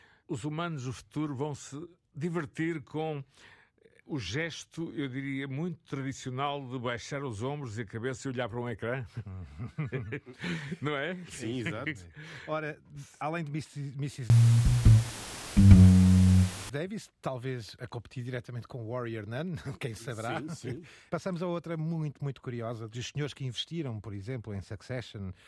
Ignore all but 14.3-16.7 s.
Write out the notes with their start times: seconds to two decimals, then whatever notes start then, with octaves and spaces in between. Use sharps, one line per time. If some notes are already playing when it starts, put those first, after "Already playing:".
Already playing: A#2
14.65 B2
14.85 A2
15.57 G2
15.71 F#2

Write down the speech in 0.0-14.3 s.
os humanos do futuro vão se divertir com o gesto, eu diria, muito tradicional de baixar os ombros e a cabeça e olhar para um ecrã. Não é? Sim, exato. Ora, além de Mrs.